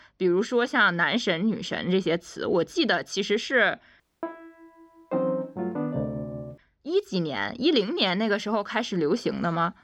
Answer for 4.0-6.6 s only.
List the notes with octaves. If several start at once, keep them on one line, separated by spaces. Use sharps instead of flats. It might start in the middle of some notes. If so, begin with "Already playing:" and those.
E4
E3 F#3 C4 C#4 D#4 C5
G2 F#3 A3 F4
D#3 B3 D4
D2 C3 D5